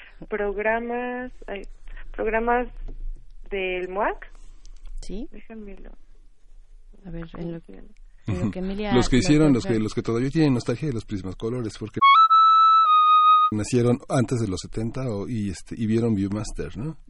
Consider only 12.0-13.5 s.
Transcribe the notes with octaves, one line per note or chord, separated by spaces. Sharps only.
C#6
E6
E6
D#6